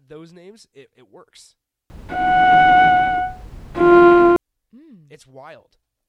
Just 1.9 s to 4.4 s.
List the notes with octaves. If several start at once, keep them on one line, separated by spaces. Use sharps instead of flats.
F#5
F4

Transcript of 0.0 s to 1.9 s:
those names, it, it works.